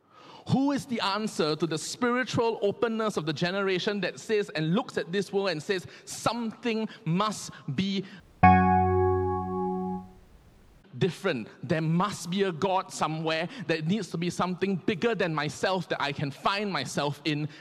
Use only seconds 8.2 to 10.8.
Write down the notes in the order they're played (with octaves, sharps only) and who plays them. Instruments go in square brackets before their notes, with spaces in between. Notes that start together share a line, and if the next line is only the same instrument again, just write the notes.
[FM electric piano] F#2 F#4 G#5 C#6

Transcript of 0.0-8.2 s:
Who is the answer to the spiritual openness of the generation that says and looks at this world and says, something must be